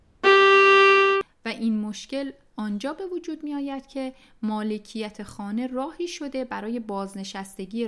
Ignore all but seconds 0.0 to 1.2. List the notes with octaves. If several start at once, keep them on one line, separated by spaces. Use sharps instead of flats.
G4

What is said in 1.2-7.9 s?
و این مشکل آنجا به وجود می آید که مالکیت خانه راهی شده برای بازنشستگی